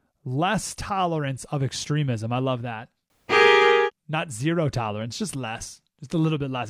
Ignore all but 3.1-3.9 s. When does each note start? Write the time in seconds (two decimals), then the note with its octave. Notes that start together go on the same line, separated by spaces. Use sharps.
3.30 G4 G#4 A#4